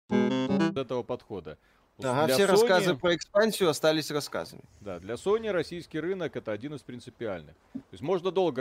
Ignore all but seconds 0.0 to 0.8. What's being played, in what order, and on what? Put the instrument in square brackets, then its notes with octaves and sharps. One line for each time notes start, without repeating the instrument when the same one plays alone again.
[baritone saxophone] B2 [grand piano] G#3
[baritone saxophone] C3
[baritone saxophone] C#3 [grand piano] G3
[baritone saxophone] E3